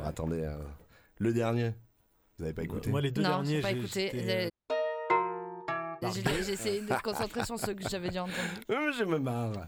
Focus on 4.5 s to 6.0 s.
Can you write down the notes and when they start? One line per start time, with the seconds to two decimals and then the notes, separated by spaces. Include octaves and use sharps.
4.70 A#4 D#5
5.10 F3 F#4 A#4 A#5
5.68 E3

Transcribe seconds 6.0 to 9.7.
J'ai essayé de se concentrer sur ceux que j'avais déjà entendus. Euh, Je me marre.